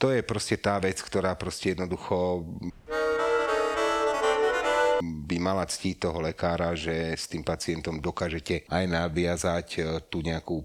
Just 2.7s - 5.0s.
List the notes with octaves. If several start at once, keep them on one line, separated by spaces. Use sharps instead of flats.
C#4 D#4 A#4
D4 E4
D4
C#4 D#4 A4
D4 E4
D4
C#4
C4 D4 A4
A4
F#4
F4 B4
D4 E4 B4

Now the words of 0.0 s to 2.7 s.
To je proste tá vec, ktorá proste jednoducho